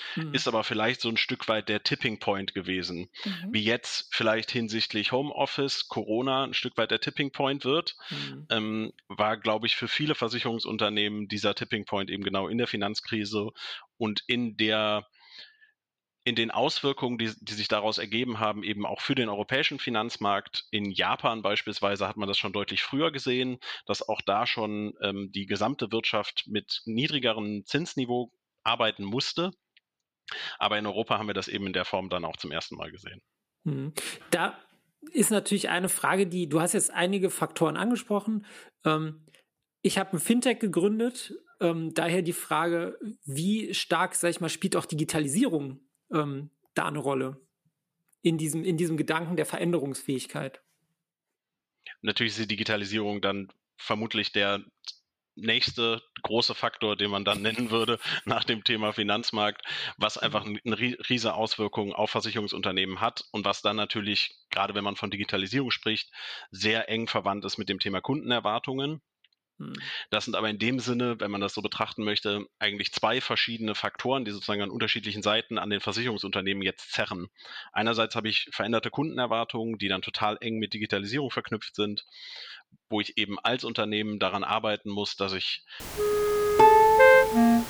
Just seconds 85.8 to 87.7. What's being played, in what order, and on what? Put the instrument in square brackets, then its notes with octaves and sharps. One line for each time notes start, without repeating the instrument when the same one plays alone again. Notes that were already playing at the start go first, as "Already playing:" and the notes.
[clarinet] G#4
[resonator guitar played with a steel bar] A4
[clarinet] C5
A#3